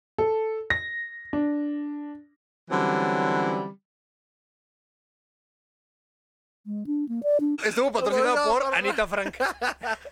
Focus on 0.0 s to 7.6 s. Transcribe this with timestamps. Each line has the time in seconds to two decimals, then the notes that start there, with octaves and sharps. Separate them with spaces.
0.18 A4
0.70 A#6
1.33 D4
2.70 D3 E3 F#3 G3 C4 C#4
6.66 G#3
6.87 D4
7.09 A#3
7.23 D5
7.40 D4